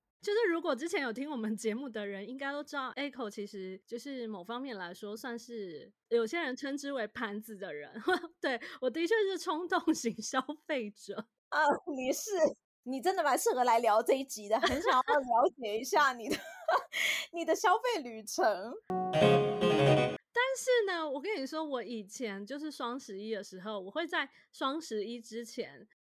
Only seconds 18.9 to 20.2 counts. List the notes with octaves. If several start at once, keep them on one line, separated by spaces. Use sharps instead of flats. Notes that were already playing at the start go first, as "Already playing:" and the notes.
Already playing: F#3 F#4
D#3
C#3 F3 G#3
F3 G#3
D#3
C#3
B2 D#3
B2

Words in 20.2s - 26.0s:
但是呢，我跟你说，我以前就是双十一的时候，我会在双十一之前